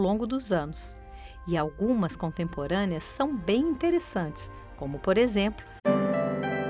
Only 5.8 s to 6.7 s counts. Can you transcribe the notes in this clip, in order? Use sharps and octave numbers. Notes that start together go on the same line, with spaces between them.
E2 D3 G3 C4 D5
E5
G5
E5